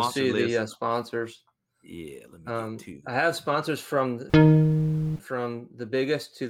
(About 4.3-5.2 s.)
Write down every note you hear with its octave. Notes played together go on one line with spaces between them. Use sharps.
D#3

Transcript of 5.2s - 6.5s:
from the biggest to